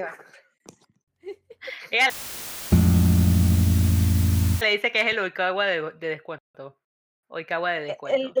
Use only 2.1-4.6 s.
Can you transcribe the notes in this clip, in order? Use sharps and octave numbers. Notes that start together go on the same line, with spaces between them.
A1 F2 F3 G#3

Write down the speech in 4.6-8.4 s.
le dice que es el Oikawa de, de descuento. Oikawa de El- descuento.